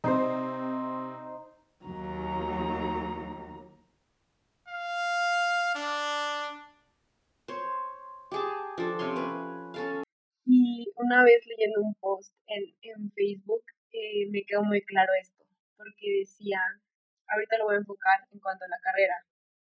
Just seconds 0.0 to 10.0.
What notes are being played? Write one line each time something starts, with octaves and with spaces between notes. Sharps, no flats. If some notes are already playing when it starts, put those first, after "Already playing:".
C3 C4 D#4 C5 C7
D#2 F#3 A#5
F5
D4
C5 C#5
G4 G#4 A5
F3 D4 A4
C3 C#4 C#5 C6
C#4 B4
C#4 A4 F5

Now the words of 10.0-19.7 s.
Y una vez leyendo un post en, en Facebook, eh, me quedó muy claro esto, porque decía, ahorita lo voy a enfocar en cuanto a la carrera,